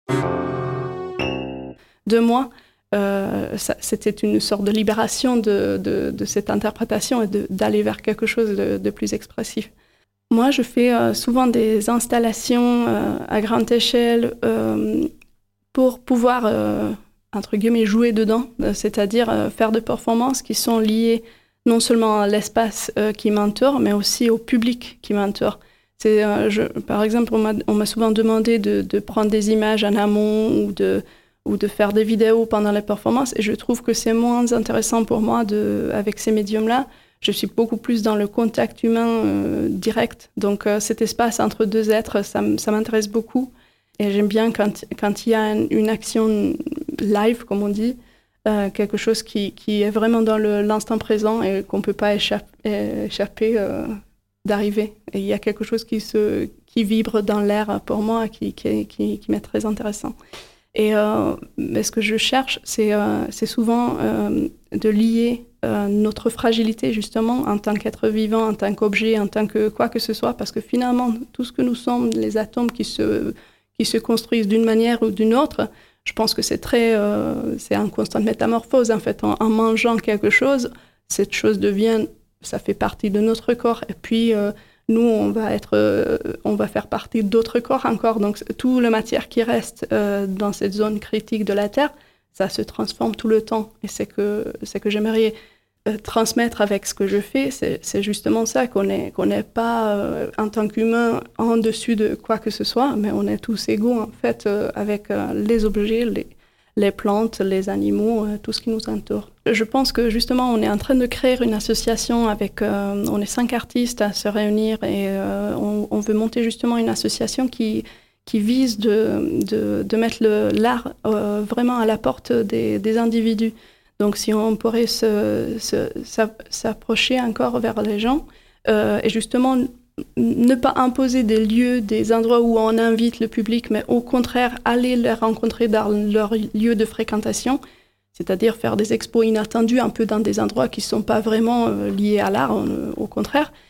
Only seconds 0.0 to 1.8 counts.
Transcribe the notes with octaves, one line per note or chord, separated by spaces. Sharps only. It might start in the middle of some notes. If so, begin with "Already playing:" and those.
D2 C3 F#3 G4
F2 F#4
C2 E7 F7